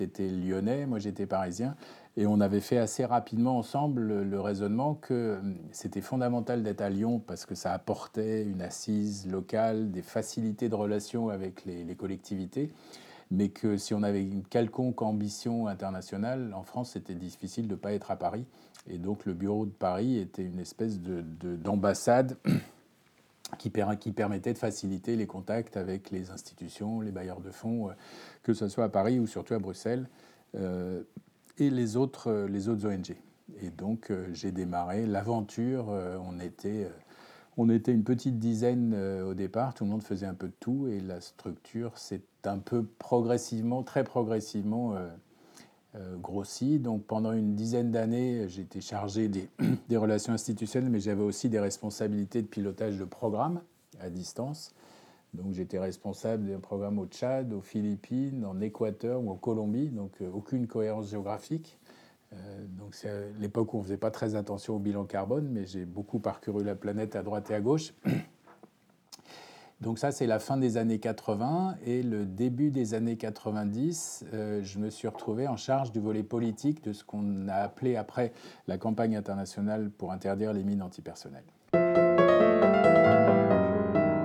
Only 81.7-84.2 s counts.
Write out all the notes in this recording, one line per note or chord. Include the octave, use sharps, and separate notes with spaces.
F3 E5
F3 E5
F3 C#5
D#5
A3 E5
G3 E5
F5
E3 E5
E5
A2 F5
E5
G3
F#2 D#5
G#3
D#3 E5